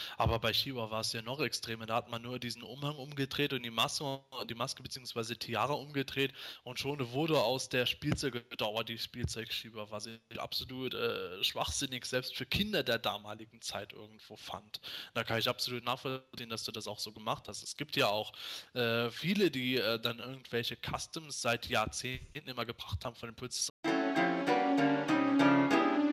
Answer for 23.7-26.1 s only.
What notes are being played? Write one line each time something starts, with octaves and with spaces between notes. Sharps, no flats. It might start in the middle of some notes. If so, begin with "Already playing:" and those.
F#3 A3 C4 C#4 E4
F3 A3 C4 E4 G4
G3 A#3 D4 F#4 B4
D3 G3 A#3 C#4 D4
B2 G3 C4 D#4
C#3 F3 A3 D4
G#3 B3 D4 E4 G4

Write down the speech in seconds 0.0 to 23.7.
Aber bei Shiva war es ja noch extremer. Da hat man nur diesen Umhang umgedreht und die Maske, die Maske bzw. Tiara umgedreht und schon wurde aus der Spielzeugdauer die Spielzeug-Shiva, was ich absolut äh, schwachsinnig selbst für Kinder der damaligen Zeit irgendwo fand. Da kann ich absolut nachvollziehen, dass du das auch so gemacht hast. Es gibt ja auch äh, viele, die äh, dann irgendwelche Customs seit Jahrzehnten immer gebracht haben von den Princess